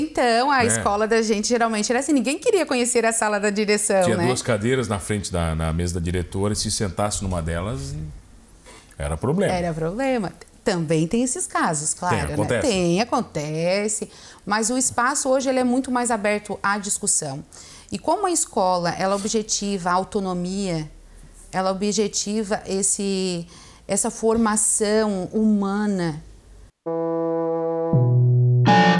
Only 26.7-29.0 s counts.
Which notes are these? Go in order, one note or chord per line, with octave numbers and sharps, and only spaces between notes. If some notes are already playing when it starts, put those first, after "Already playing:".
E3
B2
D3 F3 F#3 G#5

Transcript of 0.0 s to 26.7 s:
Então a é. escola da gente geralmente era assim, ninguém queria conhecer a sala da direção. Tinha né? duas cadeiras na frente da na mesa da diretora e se sentasse numa delas era problema. Era problema. Também tem esses casos, claro. Tem, né? acontece. Né? Tem, acontece. Mas o espaço hoje ele é muito mais aberto à discussão. E como a escola ela objetiva a autonomia, ela objetiva esse, essa formação humana,